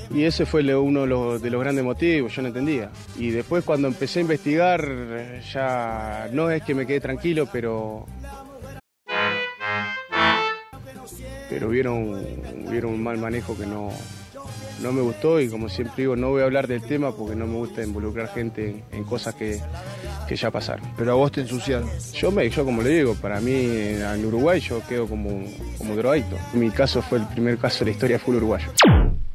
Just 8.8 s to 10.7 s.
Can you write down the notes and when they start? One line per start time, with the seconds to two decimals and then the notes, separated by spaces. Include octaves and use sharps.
9.08 G#2 F3 G#3 B4
9.60 G#2 G#3 C5
10.11 F2 E3 A3 A4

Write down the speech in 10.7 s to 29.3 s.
pero vieron, vieron un mal manejo que no, no me gustó y como siempre digo, no voy a hablar del tema porque no me gusta involucrar gente en, en cosas que, que ya pasaron. Pero a vos te ensuciaron. Yo, me, yo como le digo, para mí en, Uruguay yo quedo como, como drogadicto. Mi caso fue el primer caso de la historia fútbol uruguayo.